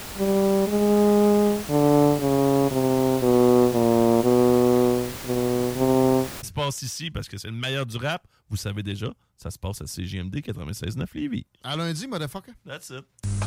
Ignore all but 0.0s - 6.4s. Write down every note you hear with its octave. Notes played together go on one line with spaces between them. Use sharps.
G3
G#3
D3
C#3
C3
B2
A#2
B2
B2
C3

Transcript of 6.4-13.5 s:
se passe ici parce que c'est le meilleur du rap. Vous savez déjà, ça se passe à CGMD 96.9 Lévis. À lundi, motherfucker. That's it.